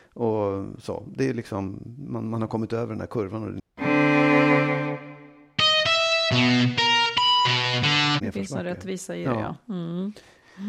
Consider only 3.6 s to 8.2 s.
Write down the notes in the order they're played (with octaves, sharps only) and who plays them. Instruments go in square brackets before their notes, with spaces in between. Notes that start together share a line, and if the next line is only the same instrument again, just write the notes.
[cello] D3 C4
[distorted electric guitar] D#5
E5
B2
A#4
B5
B2
D3